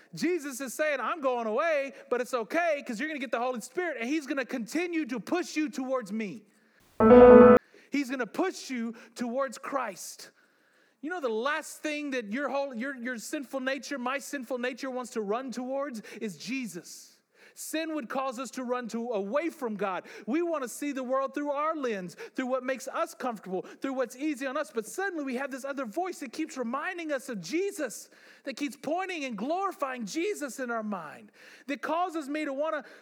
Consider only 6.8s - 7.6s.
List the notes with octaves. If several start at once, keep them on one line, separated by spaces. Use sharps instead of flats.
A3
B3
B3
A3
A3